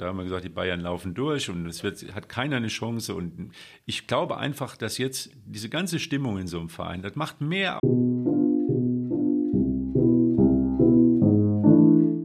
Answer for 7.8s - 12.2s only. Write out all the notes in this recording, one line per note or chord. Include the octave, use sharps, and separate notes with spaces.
B2
B3 D4 F4
B2
B3 D4 F4
C2
B2 B3 E4
C2
B2 B3 E4
G#2
E3 A3 D4